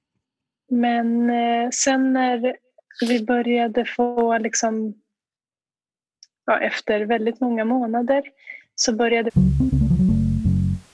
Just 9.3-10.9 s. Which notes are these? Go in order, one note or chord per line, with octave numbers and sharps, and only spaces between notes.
C#2 C#3 F#3
C4
C#2 C#3 C4
A3
F3
F#3
F#1 F#2 C#3 A3
F#1 F#2 C#3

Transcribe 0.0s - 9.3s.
Men eh, sen när vi började få liksom ja, efter väldigt många månader så började